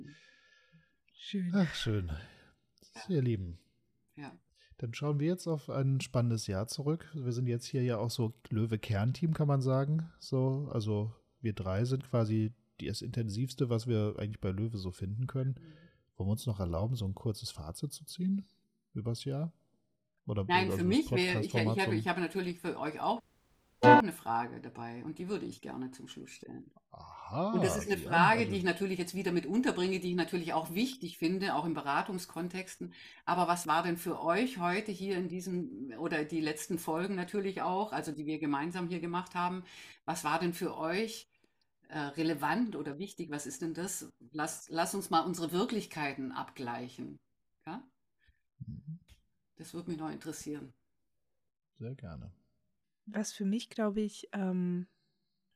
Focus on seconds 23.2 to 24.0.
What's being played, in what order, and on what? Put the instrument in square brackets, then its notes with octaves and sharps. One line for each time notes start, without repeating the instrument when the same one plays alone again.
[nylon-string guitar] B2 B3 [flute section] D4 B4 A5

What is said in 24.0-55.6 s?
eine Frage dabei und die würde ich gerne zum Schluss stellen. Aha. Und das ist eine ja, Frage, also- die ich natürlich jetzt wieder mit unterbringe, die ich natürlich auch wichtig finde, auch in Beratungskontexten. Aber was war denn für euch heute hier in diesem oder die letzten Folgen natürlich auch, also die wir gemeinsam hier gemacht haben, was war denn für euch äh, relevant oder wichtig? Was ist denn das? Lass, lass uns mal unsere Wirklichkeiten abgleichen. Ja? Mhm, Das würde mich noch interessieren. Sehr gerne. Was für mich, glaube ich, ähm,